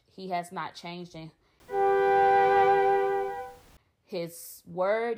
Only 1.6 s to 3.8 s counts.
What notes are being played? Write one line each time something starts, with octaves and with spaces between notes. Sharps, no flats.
G4 B4 G5